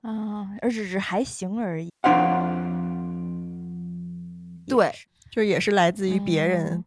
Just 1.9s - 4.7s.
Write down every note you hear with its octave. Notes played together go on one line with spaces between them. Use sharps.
F2 D4 C5 F5 F#5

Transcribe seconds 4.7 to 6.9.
对就是也是来自于别人嗯。